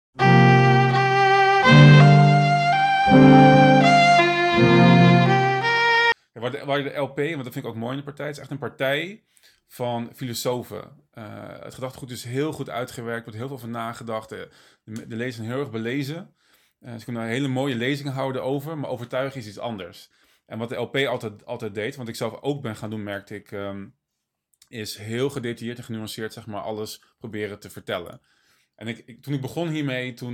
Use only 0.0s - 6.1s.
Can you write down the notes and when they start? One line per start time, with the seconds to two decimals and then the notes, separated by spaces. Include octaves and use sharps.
0.19 C3 F3 A#3 G4
0.92 G4
1.64 D3 G3 A#3 C5
2.00 F5
2.73 G5
3.09 D3 G3 C4
3.82 F5
4.19 F4
4.55 C3 F3 A#3
5.27 G4
5.63 A#4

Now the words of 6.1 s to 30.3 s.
Waar, de, waar de LP, want dat vind ik ook mooi in de partij, is echt een partij van filosofen. Uh, het gedachtegoed is heel goed uitgewerkt, wordt heel veel van nagedacht. De, de lezers zijn heel erg belezen. Uh, ze kunnen hele mooie lezingen houden over, maar overtuigen is iets anders. En wat de LP altijd, altijd deed, want ik zelf ook ben gaan doen, merkte ik, um, is heel gedetailleerd en genuanceerd, zeg maar, alles proberen te vertellen. En ik, ik toen ik begon hiermee, toen...